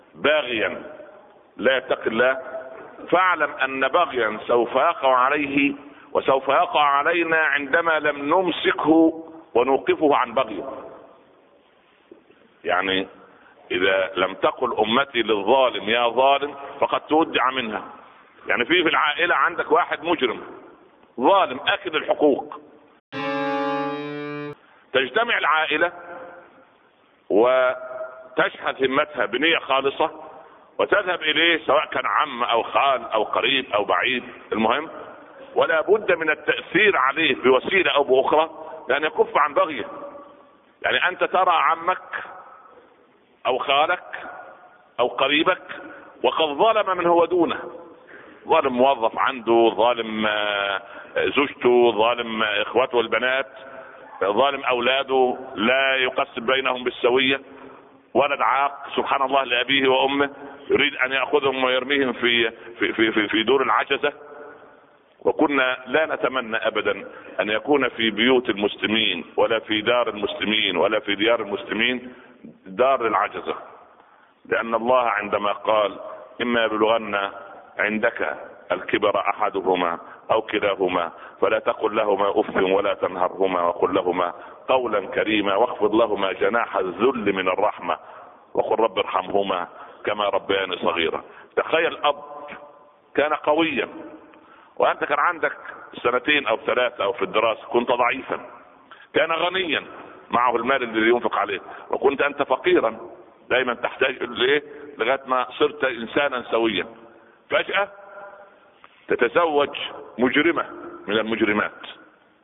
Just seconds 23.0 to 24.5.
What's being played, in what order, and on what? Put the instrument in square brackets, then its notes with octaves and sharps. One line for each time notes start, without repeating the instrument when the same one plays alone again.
[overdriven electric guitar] D3 [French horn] C#4